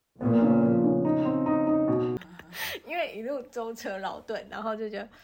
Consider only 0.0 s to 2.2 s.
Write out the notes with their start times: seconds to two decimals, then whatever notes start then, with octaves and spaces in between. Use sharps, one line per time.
0.21 A#1 A#2 B3
0.42 C#3
0.63 F3
0.84 C#3
1.05 D#4
1.25 C4
1.46 D#4
1.67 D#4
1.88 B2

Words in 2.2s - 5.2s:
因为一路舟车劳顿，然后就觉得